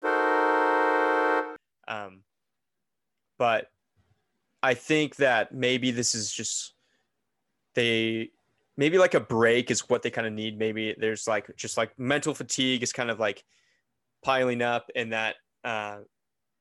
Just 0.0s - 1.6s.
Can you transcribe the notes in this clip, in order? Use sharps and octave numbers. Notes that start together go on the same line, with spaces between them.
D#4 F#4 A4 A#4 C5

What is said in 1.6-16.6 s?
Um, but I think that maybe this is just they maybe like a break is what they kind of need. Maybe there's like just like mental fatigue is kind of like piling up, and that uh,